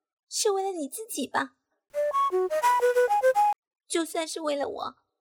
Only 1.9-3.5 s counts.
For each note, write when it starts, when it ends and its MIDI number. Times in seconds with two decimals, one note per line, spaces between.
1.95 2.10 74
2.13 2.28 85
2.32 2.46 66
2.50 2.59 75
2.62 2.79 83
2.81 2.93 71
2.95 3.09 71
3.09 3.20 80
3.22 3.30 72
3.35 3.50 80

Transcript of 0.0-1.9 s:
是为了你自己吧？